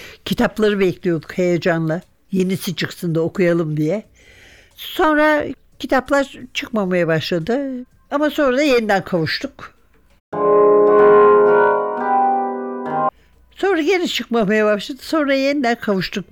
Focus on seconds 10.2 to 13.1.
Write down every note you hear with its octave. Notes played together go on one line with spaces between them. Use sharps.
D3 E3 F3 G#3
G#3 F#4
D#3 F3 B3 F4
F#4 A#4 B4 D5
B3 G4
D#3 C4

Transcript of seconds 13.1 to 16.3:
Sonra geri çıkmamaya başladı. Sonra yeniden kavuştuk.